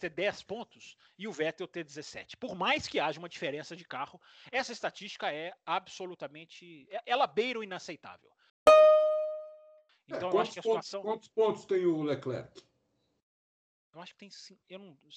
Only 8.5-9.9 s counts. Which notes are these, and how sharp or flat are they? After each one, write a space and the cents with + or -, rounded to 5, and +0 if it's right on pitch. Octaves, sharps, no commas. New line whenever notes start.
D#5 -15